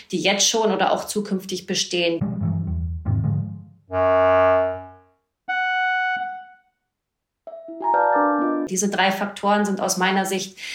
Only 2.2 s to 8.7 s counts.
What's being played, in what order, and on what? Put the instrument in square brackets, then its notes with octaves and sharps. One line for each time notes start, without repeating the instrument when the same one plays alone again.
[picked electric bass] B2 F3 G3 G#3
G2 E3 F#3
E2
E2 G#2 C3 D#3
G#2 D3 F3 G#3
[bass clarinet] F#2
[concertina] F#5
[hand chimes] E5
E4
F#4 G#5 A#5
B4 D5 F5 A5 F6 G6
D4 A#4 D6 G6 A6
B3 D4 F4 D#5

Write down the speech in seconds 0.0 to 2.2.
die jetzt schon oder auch zukünftig bestehen.